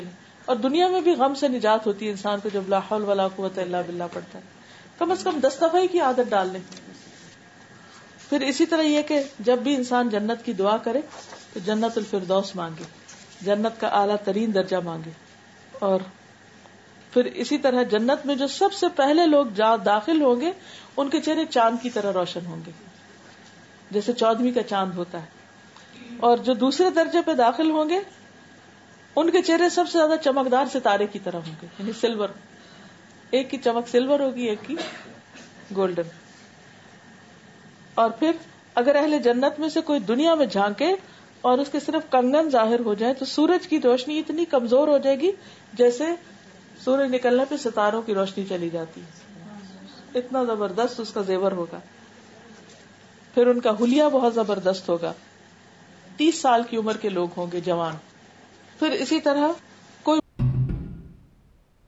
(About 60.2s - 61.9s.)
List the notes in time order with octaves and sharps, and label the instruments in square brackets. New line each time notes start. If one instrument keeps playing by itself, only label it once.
[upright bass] B2
C3
E3